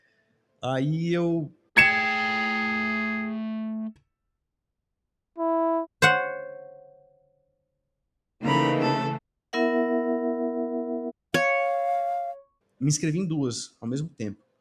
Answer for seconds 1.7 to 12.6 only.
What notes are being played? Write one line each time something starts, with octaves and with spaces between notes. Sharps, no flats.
A3 G#4 G5 G#6 C#7 E7
E4
C5 C#5 F#5
C#3 E3 A3 A#3 D#4 A#5 B5
A4
B3 E4 A#4 E5 F#5
C#5 F5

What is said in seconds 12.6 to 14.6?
me inscrevi em duas ao mesmo tempo.